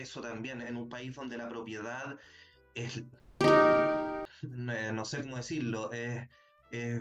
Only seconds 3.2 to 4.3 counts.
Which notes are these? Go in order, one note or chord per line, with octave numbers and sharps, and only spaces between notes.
D#4 G4 A#4